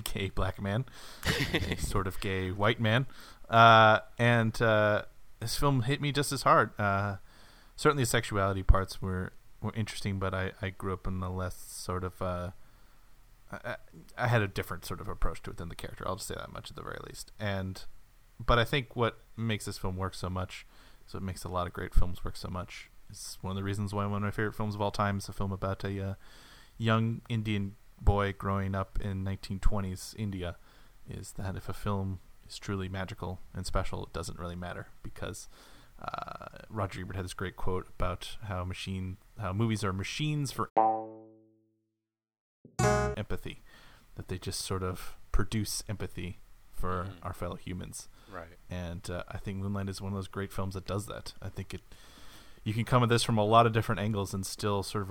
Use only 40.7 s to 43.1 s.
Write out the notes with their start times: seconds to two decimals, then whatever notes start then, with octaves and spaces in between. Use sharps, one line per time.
40.77 A2
42.79 B1 G#3 F#4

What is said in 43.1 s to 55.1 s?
empathy, that they just sort of produce empathy for mm-hmm. our fellow humans. Right. And uh, I think Moonlight is one of those great films that does that. I think it you can come at this from a lot of different angles and still sort of